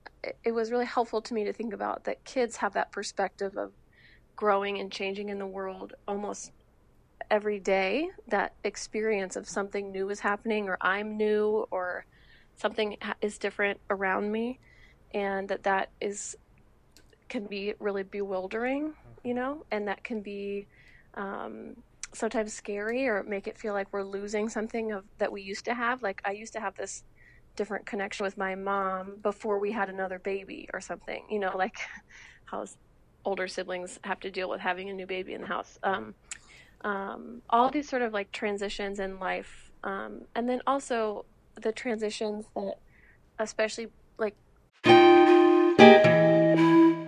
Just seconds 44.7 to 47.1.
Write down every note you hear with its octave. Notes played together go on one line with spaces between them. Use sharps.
D#4 F4 G5
F4
A#3 G4 G#4 D#5
E3
E4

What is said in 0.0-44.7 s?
it, it was really helpful to me to think about that kids have that perspective of growing and changing in the world almost every day. That experience of something new is happening, or I'm new, or something is different around me, and that that is can be really bewildering, you know, and that can be um, sometimes scary or make it feel like we're losing something of that we used to have. Like I used to have this different connection with my mom before we had another baby or something. You know, like how older siblings have to deal with having a new baby in the house. Um, um, all these sort of like transitions in life, um, and then also the transitions that, especially like,